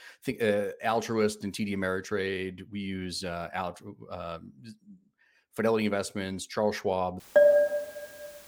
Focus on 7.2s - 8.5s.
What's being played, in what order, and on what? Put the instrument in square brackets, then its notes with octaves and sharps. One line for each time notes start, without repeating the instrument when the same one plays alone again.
[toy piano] D5